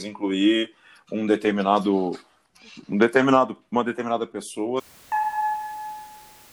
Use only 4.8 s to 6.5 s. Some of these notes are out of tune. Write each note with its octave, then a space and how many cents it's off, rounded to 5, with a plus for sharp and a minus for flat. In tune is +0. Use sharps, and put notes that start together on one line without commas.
G#5 +45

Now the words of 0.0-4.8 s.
incluir um determinado, um determinado uma determinada pessoa